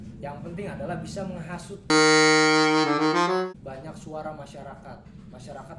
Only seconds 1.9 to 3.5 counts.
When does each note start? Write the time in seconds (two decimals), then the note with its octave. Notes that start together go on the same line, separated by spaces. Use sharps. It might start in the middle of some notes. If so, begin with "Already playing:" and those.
Already playing: D#3
2.85 D3
2.99 D#3
3.13 F3
3.27 F#3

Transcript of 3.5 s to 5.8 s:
banyak suara masyarakat. Masyarakat